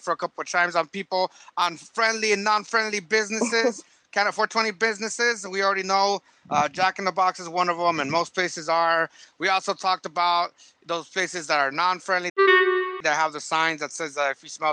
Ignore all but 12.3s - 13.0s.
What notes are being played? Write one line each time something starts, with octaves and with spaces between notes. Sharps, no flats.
G4
F#4